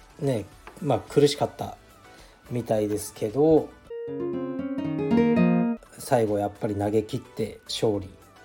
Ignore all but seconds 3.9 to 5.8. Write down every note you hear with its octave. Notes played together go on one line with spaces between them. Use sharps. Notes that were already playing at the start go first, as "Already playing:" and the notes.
Already playing: A#4
C#3
F4
C4
C#4
D#4
D#3
G#4
A#3
A#4
F3 D#5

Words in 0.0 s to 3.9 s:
ねまあ苦しかったみたいですけど